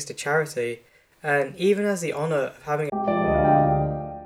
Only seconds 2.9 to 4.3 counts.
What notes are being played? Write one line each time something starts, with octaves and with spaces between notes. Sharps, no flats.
G#3 G4
F3 D5
D2 D#5
F5
D3
G5